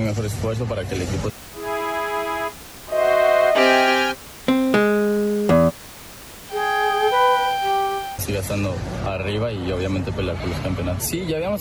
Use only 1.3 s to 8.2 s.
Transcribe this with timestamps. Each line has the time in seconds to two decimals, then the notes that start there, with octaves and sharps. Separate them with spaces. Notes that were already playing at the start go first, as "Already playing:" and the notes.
1.54 E4 G#4
2.90 F#4 C5 D#5 E5
3.55 C4 G4 G5 G#5 F6
4.48 C4
4.74 G#3
5.49 E2
6.52 G#4 G5
7.10 B4
7.62 G4